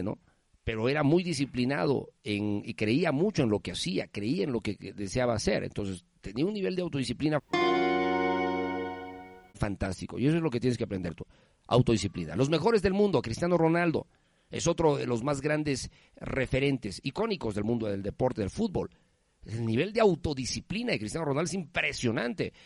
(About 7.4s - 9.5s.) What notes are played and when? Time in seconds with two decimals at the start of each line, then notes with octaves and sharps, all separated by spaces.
7.53 F#2 F4 A#4 F#5